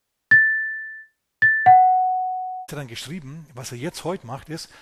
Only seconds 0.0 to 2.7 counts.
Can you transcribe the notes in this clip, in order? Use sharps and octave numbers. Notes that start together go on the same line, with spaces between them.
A6
A6
F#5